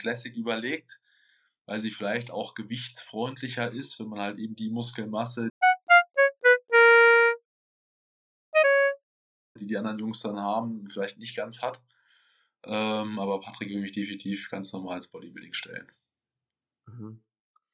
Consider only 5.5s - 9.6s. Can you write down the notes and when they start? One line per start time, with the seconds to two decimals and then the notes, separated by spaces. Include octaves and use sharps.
5.62 F#5
5.90 F5
6.18 C#5
6.45 B4
6.72 A#4
8.55 D#5
8.64 C#5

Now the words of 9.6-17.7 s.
die die anderen Jungs dann haben, vielleicht nicht ganz hat. Ähm, aber Patrick will mich definitiv ganz normal ins Bodybuilding stellen. Mhm.